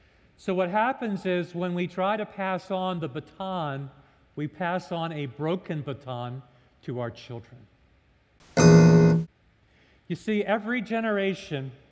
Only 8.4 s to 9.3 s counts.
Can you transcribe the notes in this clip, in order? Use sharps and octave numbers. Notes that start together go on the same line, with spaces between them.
A#1 E2 D#6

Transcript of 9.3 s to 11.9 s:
You see, every generation